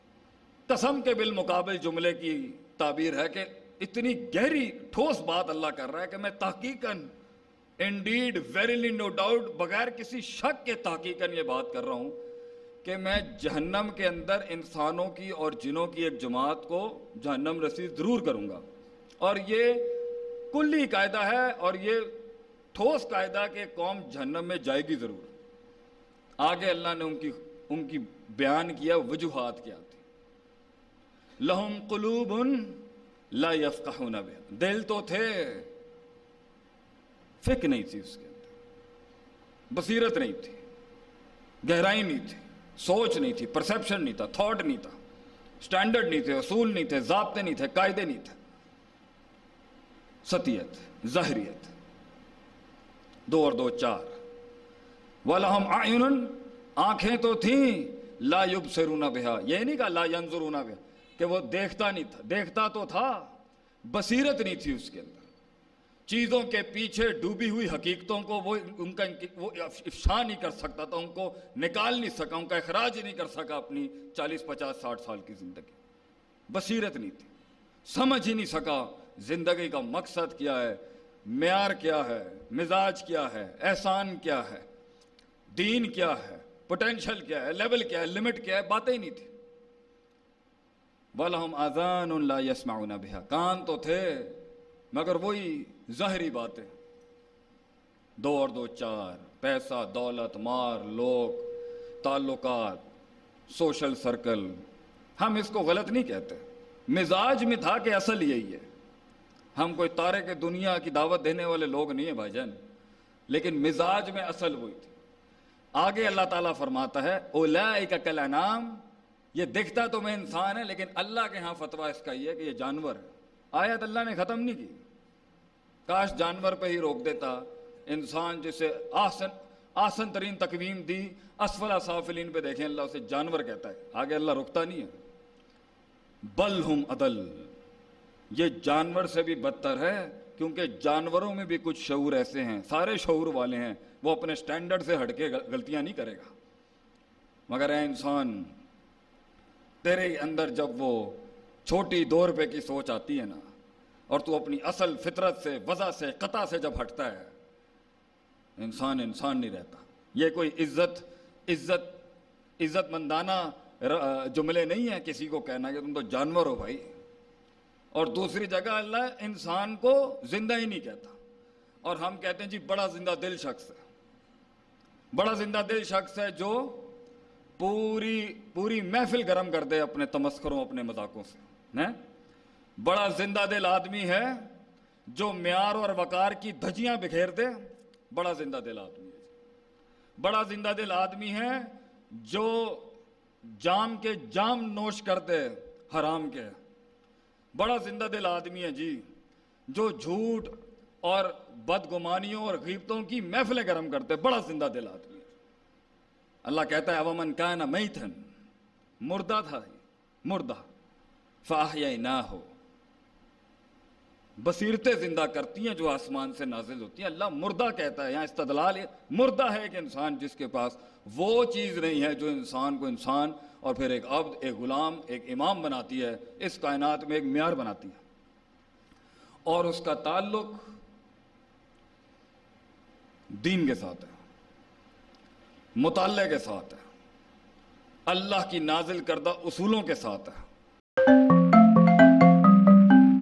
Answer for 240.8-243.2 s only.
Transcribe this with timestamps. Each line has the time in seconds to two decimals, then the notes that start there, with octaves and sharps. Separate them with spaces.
240.97 C5
241.07 C4 D5
241.30 F3
241.53 A3 F5
241.76 F3
241.87 F5
241.99 C4 E5
242.21 F3 F5
242.44 G3
242.67 G3
242.90 C4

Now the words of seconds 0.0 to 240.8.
قسم کے بالمقابل جملے کی تعبیر ہے کہ اتنی گہری ٹھوس بات اللہ کر رہا ہے کہ میں تحقیقاً انڈیڈ ویریلی نو ڈاؤٹ بغیر کسی شک کے تحقیقاً یہ بات کر رہا ہوں کہ میں جہنم کے اندر انسانوں کی اور جنوں کی ایک جماعت کو جہنم رسید ضرور کروں گا۔ اور یہ کلی قاعدہ ہے اور یہ ٹھوس قاعدہ کہ قوم جہنم میں جائے گی ضرور۔ آگے اللہ نے ان کی ان کی بیان کیا، وجوہات کیا تھی لہم قلوب لا یفقہون بها دل تو تھے، فکر نہیں تھی اس کے اندر۔ بصیرت نہیں تھی، گہرائی نہیں تھی، سوچ نہیں تھی پرسپشن نہیں تھا تھاٹ نہیں تھا۔ سٹینڈرڈ نہیں تھے، اصول نہیں تھے، ضابطے نہیں تھے، قاعدے نہیں تھے۔ ستیت ظاہریت دو اور دو چار۔ وَلَهُمْ أَعْيُنٌ آنکھیں تو تھیں، لا يُبْصِرُونَ بِهَا۔ یہ نہیں کہا لا ينظرون بِهَا، کہ وہ دیکھتا نہیں تھا، دیکھتا تو تھا، بصیرت نہیں تھی اس کے اندر۔ چیزوں کے پیچھے ڈوبی ہوئی حقیقتوں کو وہ ان کا وہ افشا نہیں کر سکتا تھا، ان کو نکال نہیں سکا، ان کا اخراج نہیں کر سکا اپنی چالیس، پچاس، ساٹھ سال کی زندگی۔ بصیرت نہیں تھی، سمجھ ہی نہیں سکا زندگی کا مقصد کیا ہے؟ معیار کیا ہے؟ مزاج کیا ہے؟ احسان کیا ہے؟ دین کیا ہے؟ پوٹینشل کیا ہے؟ لیول کیا ہے؟ لمٹ کیا ہے؟ باتیں ہی نہیں تھی وَلَهُمْ آذَانٌ لَا يَسْمَعُونَ بِهَا۔ کان تو تھے، مگر وہی ظاہری باتیں۔ دو اور دو، چار۔ پیسہ، دولت، مار، لوگ، تعلقات، سوشل سرکل۔ ہم اس کو غلط نہیں کہتے۔ مزاج میں تھا کہ اصل یہی ہے۔ ہم کوئی تارے کے دنیا کی دعوت دینے والے لوگ نہیں ہیں بھائی جان۔ لیکن مزاج میں اصل وہی تھی۔ آگے اللہ تعالیٰ فرماتا ہے اولئک کل انام یہ دکھتا تو میں انسان ہے، لیکن اللہ کے ہاں فتویٰ اس کا یہ ہے کہ یہ جانور ہے۔ آیت اللہ نے ختم نہیں کی۔ کاش جانور پہ ہی روک دیتا۔ انسان جسے آسن آسن ترین تقویم دی۔ اسفل سافلین پہ دیکھیں، اللہ اسے جانور کہتا ہے۔ آگے اللہ رکتا نہیں ہے۔ بل ہم عدل۔ یہ جانور سے بھی بدتر ہے، کیونکہ جانوروں میں بھی کچھ شعور ایسے ہیں، سارے شعور والے ہیں، وہ اپنے سٹینڈرڈ سے ہٹ کے غلطیاں نہیں کرے گا۔ مگر اے انسان، تیرے اندر جب وہ چھوٹی دو روپے کی سوچ آتی ہے نا، اور تو اپنی اصل فطرت سے، وضع سے، قطع سے جب ہٹتا ہے، انسان انسان نہیں رہتا۔ یہ کوئی عزت عزت عزت مندانہ جملے نہیں ہیں کسی کو کہنا کہ تم تو جانور ہو بھائی۔ اور دوسری جگہ اللہ انسان کو زندہ ہی نہیں کہتا۔ اور ہم کہتے ہیں جی بڑا زندہ دل شخص ہے۔ بڑا زندہ دل شخص ہے جو پوری پوری محفل گرم کر دے اپنے تمسکروں اپنے مذاقوں سے بڑا زندہ دل آدمی ہے جو معیار اور وقار کی دھجیاں بکھیر دے۔ بڑا زندہ دل آدمی ہے۔ بڑا زندہ دل آدمی ہے جو جام کے جام نوش کر دے، حرام کے۔ بڑا زندہ دل آدمی ہے جی جو جھوٹ اور بدگمانیوں اور غیبتوں کی محفلیں گرم کرتے بڑا زندہ دل آدمی ہے جی۔ اللہ کہتا ہے اوامن کا میتھن مردہ تھا مردہ۔ فاہیا نہ ہو بصیرتیں زندہ کرتی ہیں جو آسمان سے نازل ہوتی ہیں۔ اللہ مردہ کہتا ہے، یہاں استدلال مردہ ہے ایک انسان جس کے پاس وہ چیز نہیں ہے جو انسان کو انسان اور پھر ایک عبد، ایک غلام، ایک امام بناتی ہے، اس کائنات میں ایک معیار بناتی ہے۔ اور اس کا تعلق دین کے ساتھ ہے، مطالعے کے ساتھ ہے، اللہ کی نازل کردہ اصولوں کے ساتھ ہے،